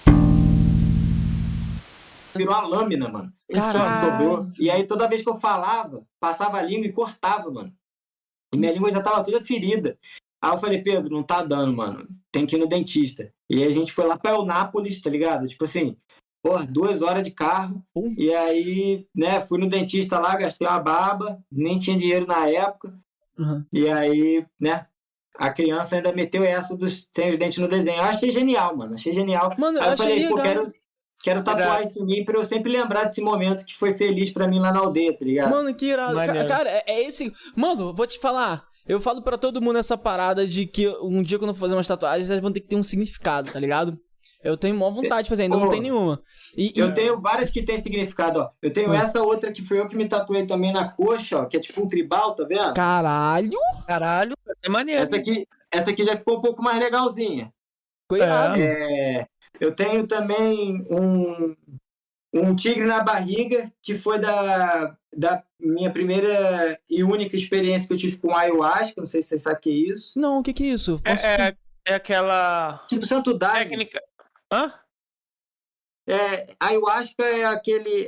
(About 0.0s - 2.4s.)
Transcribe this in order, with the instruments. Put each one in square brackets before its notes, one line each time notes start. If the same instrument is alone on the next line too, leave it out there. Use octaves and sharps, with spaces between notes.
[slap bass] E1 A1 D4